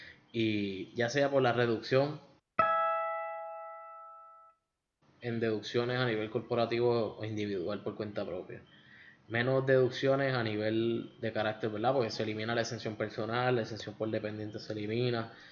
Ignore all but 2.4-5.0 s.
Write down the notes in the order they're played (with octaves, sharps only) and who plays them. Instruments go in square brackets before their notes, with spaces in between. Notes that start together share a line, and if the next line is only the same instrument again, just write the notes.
[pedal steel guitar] E5 G#5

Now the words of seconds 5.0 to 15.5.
en deducciones a nivel corporativo o individual por cuenta propia. Menos deducciones a nivel de carácter, ¿verdad? Porque se elimina la exención personal, la exención por dependiente se elimina.